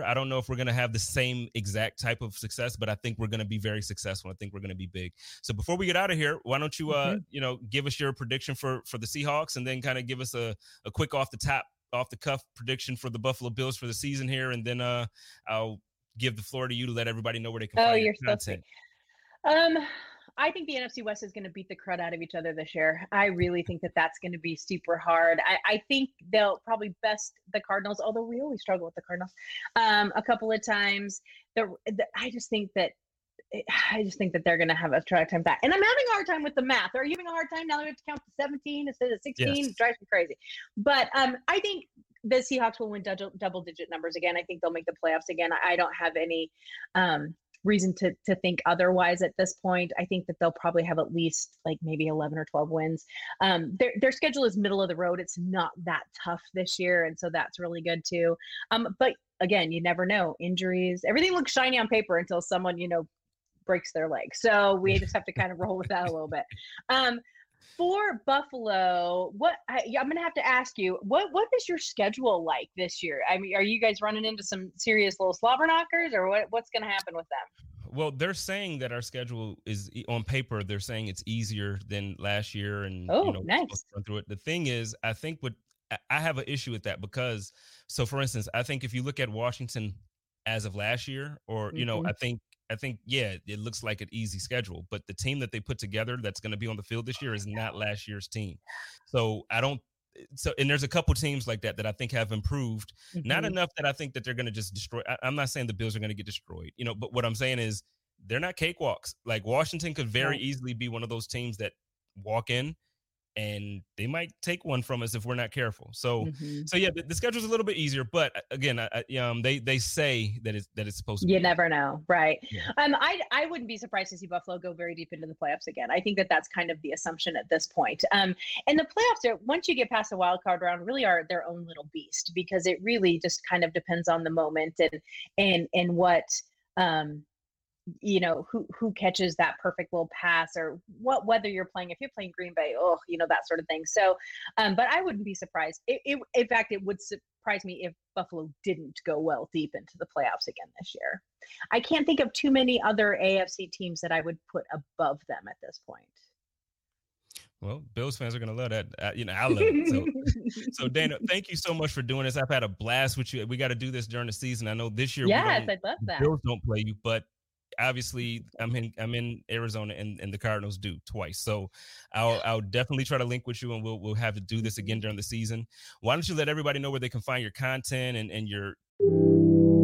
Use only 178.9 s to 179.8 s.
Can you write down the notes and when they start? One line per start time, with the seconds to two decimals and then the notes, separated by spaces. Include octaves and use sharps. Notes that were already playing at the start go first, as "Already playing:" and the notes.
179.01 G2 E3 G4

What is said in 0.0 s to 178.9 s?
I don't know if we're gonna have the same exact type of success, but I think we're gonna be very successful. I think we're gonna be big. So before we get out of here, why don't you uh you know give us your prediction for for the Seahawks and then kind of give us a a quick off the top off the cuff prediction for the Buffalo Bills for the season here, and then uh, I'll give the floor to you to let everybody know where they can Oh, find you're your so content. Um, I think the NFC West is going to beat the crud out of each other this year. I really think that that's going to be super hard. I, I think they'll probably best the Cardinals, although we always struggle with the Cardinals um, a couple of times. The, the I just think that. I just think that they're going to have a hard time back. And I'm having a hard time with the math. Are you having a hard time now that we have to count to 17 instead of 16? Yes. It drives me crazy. But um, I think the Seahawks will win double, double digit numbers again. I think they'll make the playoffs again. I, I don't have any um, reason to to think otherwise at this point. I think that they'll probably have at least like maybe 11 or 12 wins. Um, their their schedule is middle of the road. It's not that tough this year, and so that's really good too. Um, but again, you never know injuries. Everything looks shiny on paper until someone you know breaks their leg. So we just have to kind of roll with that a little bit. Um, for Buffalo, what I, I'm going to have to ask you, what what is your schedule like this year? I mean, are you guys running into some serious little slobber knockers, or what, what's going to happen with them? Well, they're saying that our schedule is on paper. They're saying it's easier than last year, and Oh, you know, nice. run through it. The thing is, I think what I- have an issue with that because, so for instance, I think if you look at Washington as of last year, or you know, Mhm. I think I think yeah, it looks like an easy schedule, but the team that they put together that's going to be on the field this year is not last year's team. So I don't. So and there's a couple teams like that that I think have improved not Mhm. enough that I think that they're going to just destroy. I, I'm not saying the Bills are going to get destroyed, you know, but what I'm saying is they're not cakewalks. Like Washington could very easily be one of those teams that walk in and they might take one from us if we're not careful. So, Mhm. so yeah, the, the schedule's a little bit easier, but uh, again, I, I- um, they they say that it's that it's supposed to. You be. never know, right? Yeah. Um, I I wouldn't be surprised to see Buffalo go very deep into the playoffs again. I think that that's kind of the assumption at this point. Um, and the playoffs are once you get past the wild card round, really are their own little beast because it really just kind of depends on the moment and and and what um you know who who catches that perfect little pass or what whether you're playing if you're playing green bay oh you know that sort of thing so um but i wouldn't be surprised it, it, in fact it would surprise me if buffalo didn't go well deep into the playoffs again this year i can't think of too many other afc teams that i would put above them at this point Well, Bills fans are going to love that. Uh, you know, I love it. So, so Dayna, thank you so much for doing this. I've had a blast with you. We got to do this during the season. I know this year. we yes i'd love that Bills don't play you, but obviously I'm in I'm in Arizona and, and the Cardinals do twice. So I'll I'll definitely try to link with you and we'll we'll have to do this again mm-hmm. during the season. Why don't you let everybody know where they can find your content and, and your